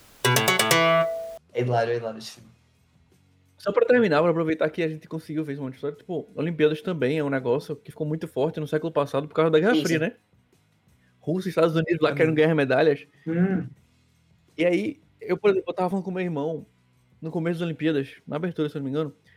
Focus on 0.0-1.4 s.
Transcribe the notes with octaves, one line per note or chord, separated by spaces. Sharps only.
B2
A2
F#3
A2
E3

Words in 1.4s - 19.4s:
É hilário, é hilário esse filme. Só pra terminar, pra aproveitar que a gente conseguiu ver um monte de história, tipo, Olimpíadas também é um negócio que ficou muito forte no século passado por causa da Guerra Fria, né? Rússia e Estados Unidos lá querendo ganhar medalhas. Hum. E aí, eu, por exemplo, eu tava falando com meu irmão no começo das Olimpíadas, na abertura, se eu não me engano.